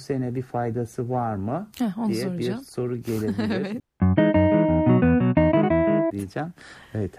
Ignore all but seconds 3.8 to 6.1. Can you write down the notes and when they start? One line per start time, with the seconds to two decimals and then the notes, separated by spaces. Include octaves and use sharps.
4.02 F#2
4.17 E3 G#3 D#4
4.34 F#2 D#4
4.52 E3 G#3
4.69 E2
4.86 B2 F#3
5.02 E2 B3
5.20 B2 F#3
5.37 E2 D#4
5.53 D#3 G#3 E4
5.63 F#4
5.70 E2 E4
5.87 D#3 G#3